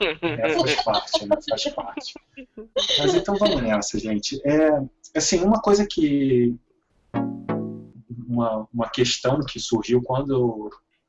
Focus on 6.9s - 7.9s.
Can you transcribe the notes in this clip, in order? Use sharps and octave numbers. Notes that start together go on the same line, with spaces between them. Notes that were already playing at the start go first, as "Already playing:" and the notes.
A#2 G3 A#3 C#4
A2 E3 A3 D4 F#4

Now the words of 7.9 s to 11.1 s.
Uma, uma questão que surgiu quando eu